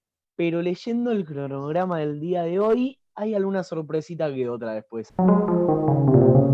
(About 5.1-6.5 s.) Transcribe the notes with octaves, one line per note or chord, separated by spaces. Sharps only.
F#3
G#3
F3
D#3
C#3
C3
A#2
C3
C#3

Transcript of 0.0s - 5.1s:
pero leyendo el cronograma del día de hoy, hay alguna sorpresita que otra después.